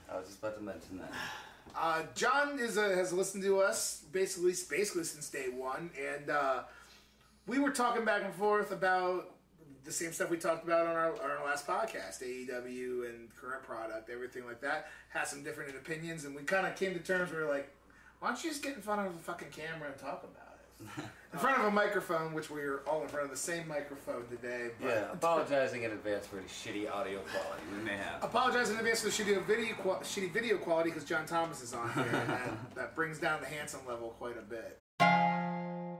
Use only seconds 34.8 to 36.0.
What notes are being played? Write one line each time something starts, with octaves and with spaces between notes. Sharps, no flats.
F3 D#5 F5 G5 G#5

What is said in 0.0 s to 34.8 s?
I was just about to mention that. Uh, John is a, has listened to us basically basically since day one, and uh, we were talking back and forth about the same stuff we talked about on our, on our last podcast, AEW and current product, everything like that. Had some different opinions, and we kind of came to terms. where We were like, why don't you just get in front of the fucking camera and talk about it? In front of a microphone, which we are all in front of the same microphone today. But Yeah, apologizing in advance for the shitty audio quality we may have. Apologizing in advance for the shitty video, qua- shitty video quality because John Thomas is on here, and that, that brings down the handsome level quite a bit.